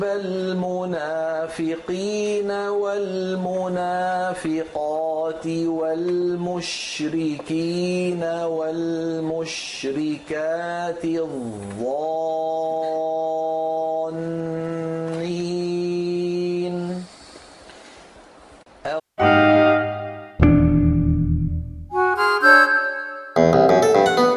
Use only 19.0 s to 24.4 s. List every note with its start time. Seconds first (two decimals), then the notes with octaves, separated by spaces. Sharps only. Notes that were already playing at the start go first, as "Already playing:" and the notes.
19.20 G#2 G4 D#5 F5 F#5
20.40 D#1 E2 F3 D4
21.92 F#4 G#5
22.16 G#4 C6 F6
22.41 D4 C#5 E6 G6
23.36 E2
23.53 C2
23.69 F#2
23.83 A4
23.95 G2
24.06 F#5
24.17 B3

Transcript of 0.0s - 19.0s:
المنافقين والمنافقات والمشركين والمشركات الظانين